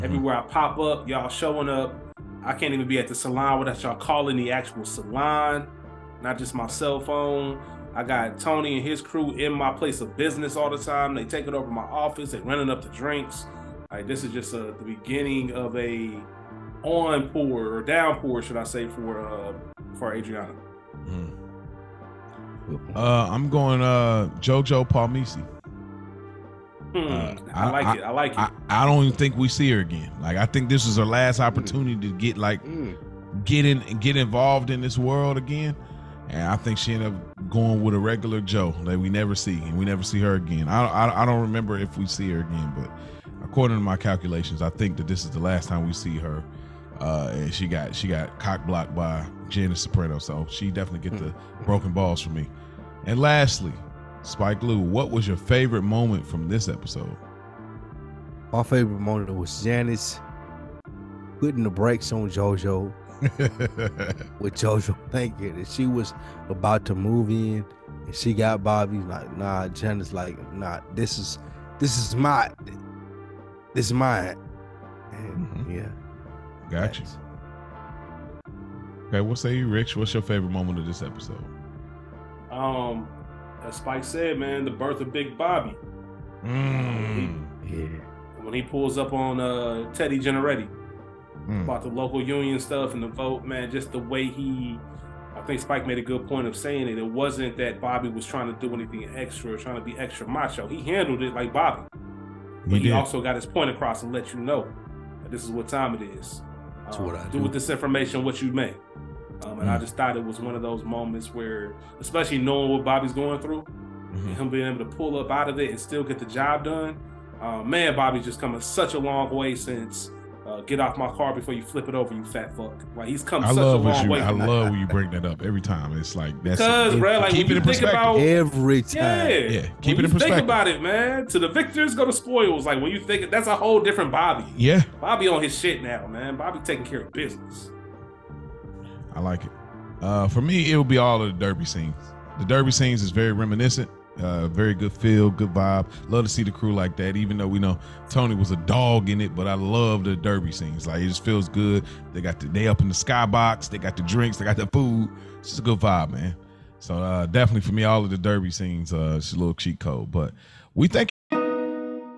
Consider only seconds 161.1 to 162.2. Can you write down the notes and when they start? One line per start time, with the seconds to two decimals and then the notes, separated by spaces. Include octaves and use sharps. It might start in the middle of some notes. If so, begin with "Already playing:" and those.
161.32 B3 D#4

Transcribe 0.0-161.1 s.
Everywhere I pop up, y'all showing up. I can't even be at the salon without y'all calling the actual salon, not just my cell phone. I got Tony and his crew in my place of business all the time. They taking over my office. They running up the drinks. Like this is just uh, the beginning of a on pour or downpour, should I say, for uh for Adriana. Mhm. Uh, I'm going uh JoJo Palmice. Hmm, Uh, I, I- like I- it. I like it. I, I don't even think we see her again. Like I think this is her last opportunity to get like Mm. get in get involved in this world again. And I think she ended up going with a regular Joe that we never see, and we never see her again. I, I I don't remember if we see her again, but according to my calculations, I think that this is the last time we see her. Uh, and she got she got cock blocked by Janice Soprano, so she definitely get the broken balls for me. And lastly, Spike Lee, what was your favorite moment from this episode? My favorite moment was Janice putting the brakes on JoJo with JoJo thinking that she was about to move in and she got Bobby like, nah, Janice like, nah, this is this is my this is mine. And Mhm. yeah. Got you. Okay, what say you, Rich? What's your favorite moment of this episode? Um, as Spike said, man, the birth of Big Bobby Mm. Yeah. when he pulls up on uh Teddy Generetti Mm. about the local union stuff and the vote, man, just the way he. I think Spike made a good point of saying it. It wasn't that Bobby was trying to do anything extra or trying to be extra macho. He handled it like Bobby. But He he, also got his point across and let you know that this is what time it is. That's Um, what I do do. with this information what you may. Um, and I Mm. just thought it was one of those moments where, especially knowing what Bobby's going through, Mhm. him being able to pull up out of it and still get the job done. Uh, man, Bobby's just come such a long way since uh, "Get off my car before you flip it over, you fat fuck." Like he's come I such love a long you. way. I from that. love when you bring that up every time. It's like that's because, it. bro, like keep when it in you think perspective. about Every time. yeah, Yeah, when keep it in perspective. Think about it, man. To the victors go to spoils. Like when you think that's a whole different Bobby. yeah, Bobby on his shit now, man. Bobby taking care of business. I like it. Uh, for me, it will be all of the derby scenes. The derby scenes is very reminiscent. Uh, very good feel, good vibe. Love to see the crew like that. Even though we know Tony was a dog in it, but I love the derby scenes. Like it just feels good. They got the they up in the skybox. They got the drinks. They got the food. It's just a good vibe, man. So uh, definitely for me, all of the derby scenes, uh, it's a little cheat code. But we thank